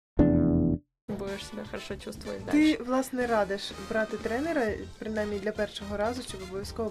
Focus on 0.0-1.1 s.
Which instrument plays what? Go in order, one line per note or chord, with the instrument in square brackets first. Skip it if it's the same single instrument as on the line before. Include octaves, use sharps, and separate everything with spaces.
[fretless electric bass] F1 E2 D4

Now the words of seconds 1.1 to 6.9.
и будешь себя хорошо чувствовать дальше. Ти власне радиш брати тренера, принаймні для першого разу, щоб обов'язково